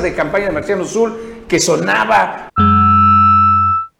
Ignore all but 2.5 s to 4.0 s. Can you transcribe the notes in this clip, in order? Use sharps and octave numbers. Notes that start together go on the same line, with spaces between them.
F#2 G#3 E6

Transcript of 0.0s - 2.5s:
de campaña de Marciano Azul que sonaba